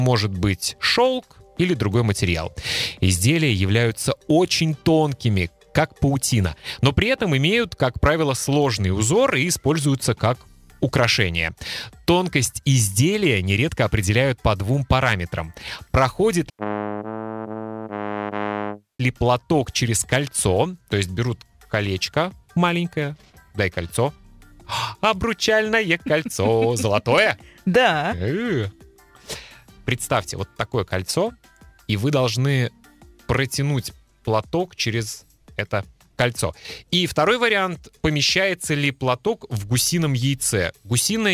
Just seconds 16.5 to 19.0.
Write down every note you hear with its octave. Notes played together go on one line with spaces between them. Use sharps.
G#2
A2
A2
G#2
G#2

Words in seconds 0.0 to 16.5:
может быть шелк или другой материал. Изделия являются очень тонкими, как паутина, но при этом имеют, как правило, сложный узор и используются как украшения. Тонкость изделия нередко определяют по двум параметрам. Проходит